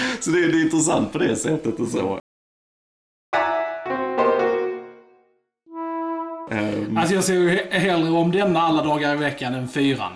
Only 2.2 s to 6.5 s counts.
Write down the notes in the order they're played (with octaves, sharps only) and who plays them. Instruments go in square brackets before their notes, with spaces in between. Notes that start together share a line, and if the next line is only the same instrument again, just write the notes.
[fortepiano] D5 E5 F#5 G#5 A#5 D6
C4 F#4
A#3 B3 G4 C5 D#5
A#3 F#4
[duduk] E4